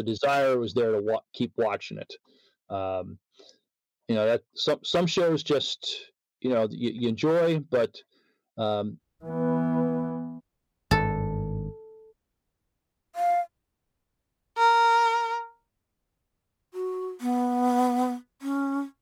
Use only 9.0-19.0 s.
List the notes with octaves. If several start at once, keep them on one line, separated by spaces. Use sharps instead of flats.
E3 B3
G#1 G2 A4
F5
A#4
F#4
B3
C#4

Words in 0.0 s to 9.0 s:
desire was there to wa- keep watching it. Um, you know that some some shows just you know you, you enjoy, but um,